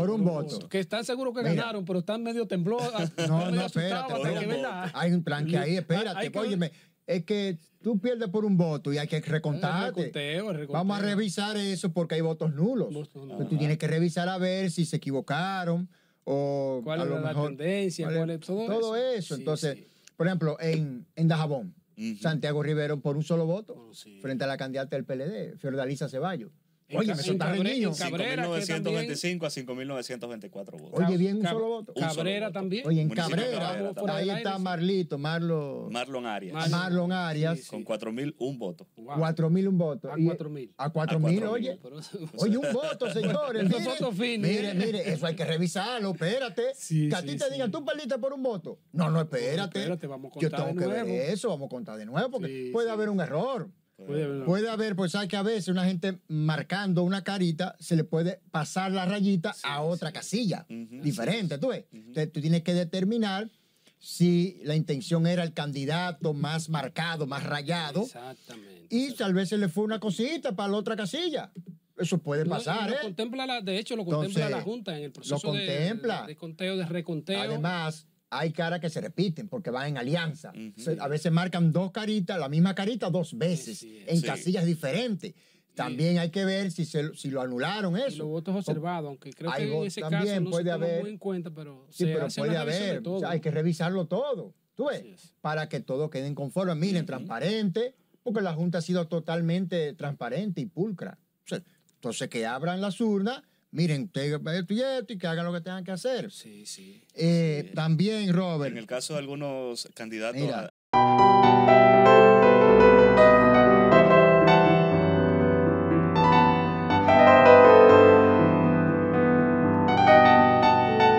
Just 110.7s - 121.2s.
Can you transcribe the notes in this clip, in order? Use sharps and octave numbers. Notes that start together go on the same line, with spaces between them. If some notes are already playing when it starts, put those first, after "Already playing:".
B2 G5 B5
G3 G5 B5
B2 F#5 A5
G3 E5 G5
G3
A4 C5
G3
B2 B4
A4
C2
B4
B2
B4
B3 B4 D#5
B2
D#5 F#5
G3
E3 C5 E5
C5 E5
G3
E3
F#5 A5
E3
F#2
B3
B3
E3
E3
B3 A5
B5
F#5 A5
B3
B3
G2 F#5 A5
E5 G5
B3 D#5
C5 E5
G2
B4 D#5
B3 A4 C5
G2 A4 C5
B3
E3
B3
E3
B3
E3
G2
B2 F#5
G5
D#5 F#5
B2
F#5 A5
B2
B2 F#5 A5
A3
F#5 A5